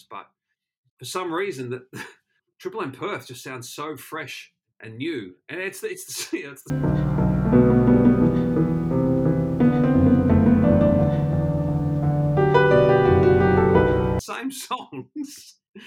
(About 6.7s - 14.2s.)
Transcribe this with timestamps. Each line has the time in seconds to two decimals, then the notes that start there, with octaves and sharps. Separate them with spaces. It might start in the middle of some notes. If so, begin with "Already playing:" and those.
Already playing: D2 C4
6.84 B1
7.18 B1
7.45 A3
7.52 B2 B3
7.70 B3
7.87 G3 B3
8.05 B3
8.22 E3
8.56 E3
8.91 C3
9.25 E3
9.60 D3 B3
9.84 C4
9.94 F#1
10.06 B3
10.29 F#1 A3
10.46 B3
10.64 E2 D4
10.81 D4
10.99 D3
11.33 E2
11.68 D3
12.03 D3
12.37 F#3 G4
12.54 B4
12.71 B2 D5
12.89 G4
13.05 F#1 F#4
13.23 F#4
13.40 F#3 G4
13.57 A4
13.75 B1 B4